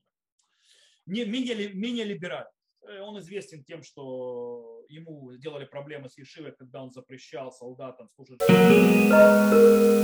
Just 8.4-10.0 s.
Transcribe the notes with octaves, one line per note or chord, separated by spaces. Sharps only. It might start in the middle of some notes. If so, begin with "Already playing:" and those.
Already playing: A#4 C#5 F#5
F#3 A#3
G#3 B3 G#4
B4 D#5 A#5 C#6
A#4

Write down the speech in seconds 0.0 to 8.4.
так. Не, менее, менее либеральный. Э, он известен тем, что ему сделали проблемы с Ешивой, когда он запрещал солдатам слушать